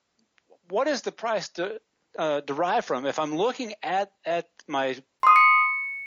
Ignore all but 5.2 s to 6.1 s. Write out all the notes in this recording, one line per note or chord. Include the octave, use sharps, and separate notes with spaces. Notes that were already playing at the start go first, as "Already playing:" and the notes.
C6 D#6
C#7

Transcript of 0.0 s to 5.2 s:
what is the price to, uh, derived from? If I'm looking at at my